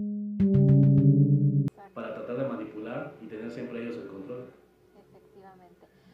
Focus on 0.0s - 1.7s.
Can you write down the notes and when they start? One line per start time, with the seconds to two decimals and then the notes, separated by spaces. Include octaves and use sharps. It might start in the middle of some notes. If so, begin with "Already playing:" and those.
Already playing: G#3
0.40 G3
0.54 C#3
0.69 C#3
0.83 C#3
0.98 D3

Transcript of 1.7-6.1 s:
para tratar de manipular y tener siempre ellos el control. Efectivamente.